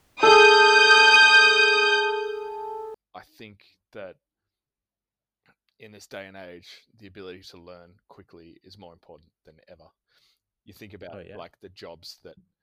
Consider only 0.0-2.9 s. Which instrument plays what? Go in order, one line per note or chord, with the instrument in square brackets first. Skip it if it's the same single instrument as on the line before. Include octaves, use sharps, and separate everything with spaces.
[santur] G#4 A4 [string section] D#6 G6